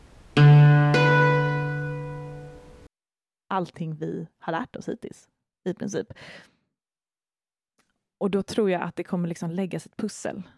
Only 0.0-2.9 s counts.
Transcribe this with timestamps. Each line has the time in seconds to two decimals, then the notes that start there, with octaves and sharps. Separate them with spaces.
0.37 D3
0.94 B4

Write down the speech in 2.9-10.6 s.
allting vi har lärt oss hittills, i princip. Och då tror jag att det kommer liksom läggas ett pussel,